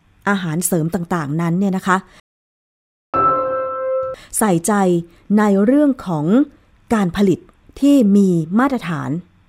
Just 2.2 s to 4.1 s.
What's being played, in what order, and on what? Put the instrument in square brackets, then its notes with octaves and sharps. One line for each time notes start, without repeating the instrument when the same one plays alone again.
[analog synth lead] C5 [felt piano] E6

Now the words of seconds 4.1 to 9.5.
ใส่ใจในเรื่องของการผลิตที่มีมาตรฐาน